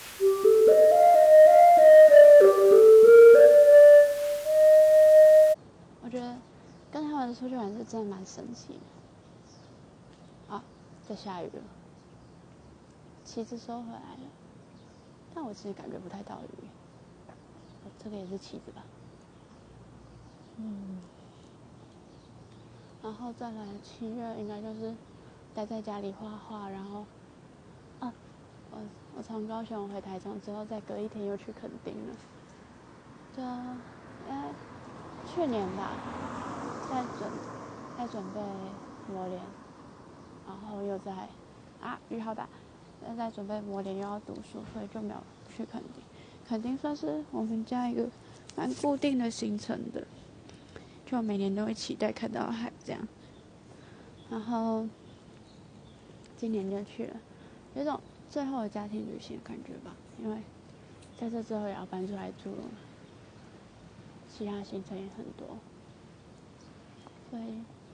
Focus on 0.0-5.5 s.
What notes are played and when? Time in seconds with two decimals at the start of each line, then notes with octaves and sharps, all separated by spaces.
0.21 G4
0.45 A4
0.68 D#5
0.92 F5
1.15 D#5
1.47 F5
1.78 D#5
2.10 D5
2.41 G4
2.72 A4
3.04 A#4
3.35 D5
3.67 D5
4.45 D#5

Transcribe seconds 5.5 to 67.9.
我觉得跟他们出去玩是真的蛮神奇。在下雨了，旗子收回来了，但我其实感觉不太到雨。这个也是旗子吧？嗯。然后再来七月，应该就是待在家里画画，然后啊，我我从高雄回台中之后，再隔一天又去垦丁了。就该去年吧，在准在准备磨联，然后又在啊雨好大，现在准备模联又要读书，所以就没有去垦丁。垦丁算是我们家一个蛮固定的行程的。就每年都会期待看到海这样，然后今年就去了，有种最后的家庭旅行的感觉吧。因为在这之后也要搬出来住了，其他行程也很多，所以